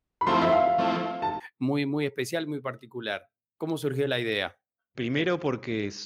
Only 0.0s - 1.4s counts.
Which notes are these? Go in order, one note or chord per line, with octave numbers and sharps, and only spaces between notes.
B5
F3 A3 C4 E4 C6
E5
F5
F3 A3 C4 E4
A5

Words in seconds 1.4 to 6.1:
muy, muy especial, muy particular. ¿Cómo surgió la idea? Primero porque,